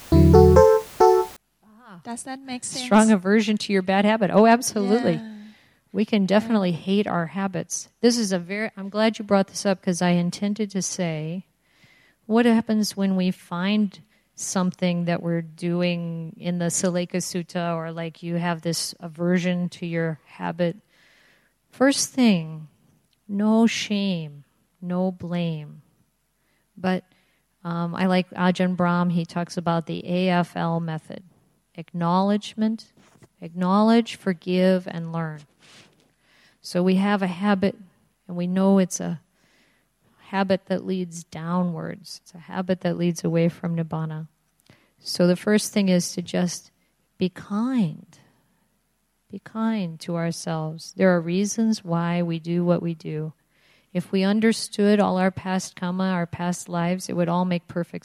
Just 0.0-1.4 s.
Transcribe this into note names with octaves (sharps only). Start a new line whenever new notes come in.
E2 D3 F#3 E4
F#4 A4
A4 C5
F#4 A4